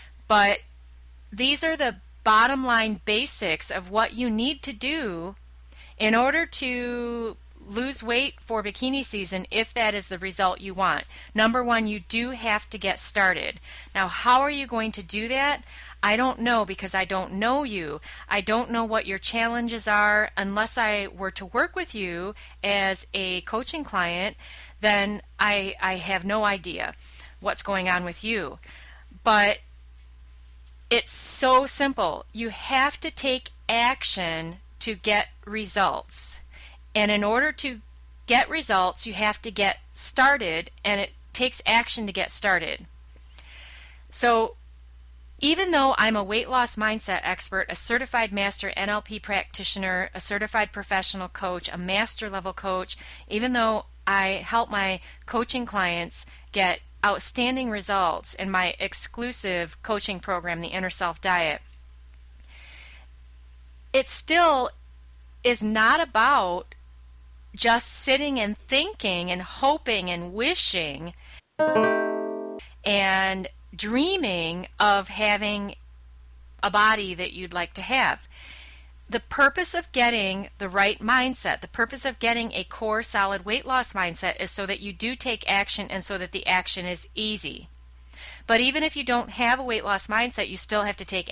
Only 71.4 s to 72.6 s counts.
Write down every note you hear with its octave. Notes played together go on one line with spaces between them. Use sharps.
D#4
C4
A3
G4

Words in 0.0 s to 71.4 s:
But these are the bottom line basics of what you need to do in order to lose weight for bikini season if that is the result you want. Number one, you do have to get started. Now, how are you going to do that? I don't know because I don't know you. I don't know what your challenges are unless I were to work with you as a coaching client, then I, I have no idea what's going on with you. But it's so simple. You have to take action to get results. And in order to get results, you have to get started, and it takes action to get started. So, even though I'm a weight loss mindset expert, a certified master NLP practitioner, a certified professional coach, a master level coach, even though I help my coaching clients get outstanding results in my exclusive coaching program, the Inner Self Diet, it still is not about just sitting and thinking and hoping and wishing